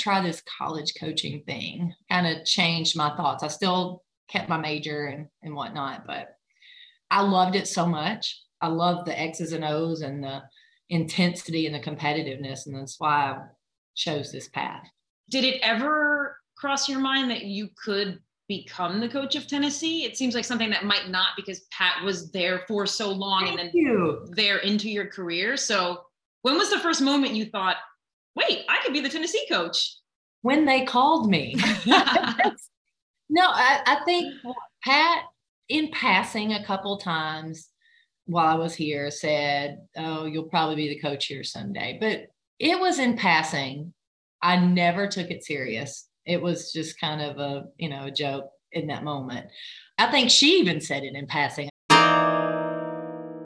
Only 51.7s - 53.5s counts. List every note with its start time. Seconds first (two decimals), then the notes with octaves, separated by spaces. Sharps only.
51.90 E3 A#3 D#4 D5 A#5 C6